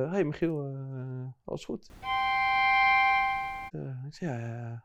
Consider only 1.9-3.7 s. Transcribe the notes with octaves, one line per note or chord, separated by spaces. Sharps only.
G5 C6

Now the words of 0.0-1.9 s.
eh, hey Michiel, eh, alles goed?